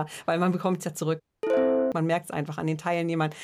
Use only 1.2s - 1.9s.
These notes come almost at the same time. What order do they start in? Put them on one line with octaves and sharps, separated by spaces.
A4 E4 C5 E5 C4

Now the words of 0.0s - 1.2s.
ja. Weil man bekommt es ja zurück.